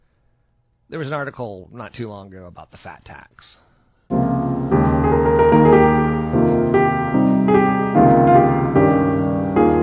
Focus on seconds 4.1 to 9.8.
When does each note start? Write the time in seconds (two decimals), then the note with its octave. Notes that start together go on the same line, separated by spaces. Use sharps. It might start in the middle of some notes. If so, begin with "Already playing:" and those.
Already playing: C#2 C3 F3 A#3 F4
4.71 D#2 C#3 G#3 G4
5.04 G#4
5.12 A#4
5.26 A#4
5.39 A#4
5.52 D#2 D#3 A#3 A#4
5.65 G#4
5.73 G4
6.33 F2 C3 D#3 A#3 F4
6.74 G4
7.14 C3 G3 C4 D#4
7.48 G#4
7.54 G4
7.94 C#2 C3 D#3 A#3 F4
8.27 F4
8.35 G4
8.75 G2 D#3 G3 C#4 G4
9.56 D#2 D#3 A#3 F4 G#4